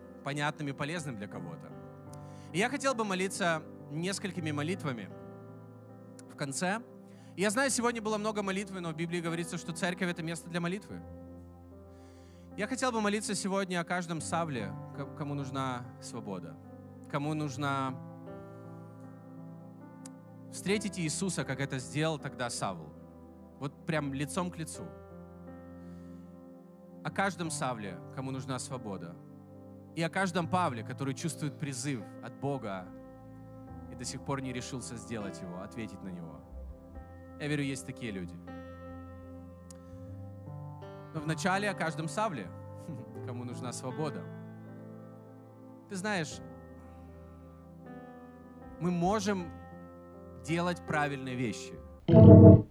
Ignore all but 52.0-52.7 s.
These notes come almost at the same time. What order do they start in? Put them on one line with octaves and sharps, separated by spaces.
E3 A#2 A3 G2 D#3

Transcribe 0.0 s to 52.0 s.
понятным и полезным для кого-то. И я хотел бы молиться несколькими молитвами в конце. я знаю, сегодня было много молитвы, но в Библии говорится, что церковь— это место для молитвы. Я хотел бы молиться сегодня о каждом Савле, кому нужна свобода, кому нужна встретить Иисуса, как это сделал тогда Савл. Вот прям лицом к лицу. О каждом Савле, кому нужна свобода. И о каждом Павле, который чувствует призыв от Бога и до сих пор не решился сделать его, ответить на него. Я верю, есть такие люди. Но вначале о каждом Савле, кому нужна свобода. Ты знаешь, мы можем делать правильные вещи,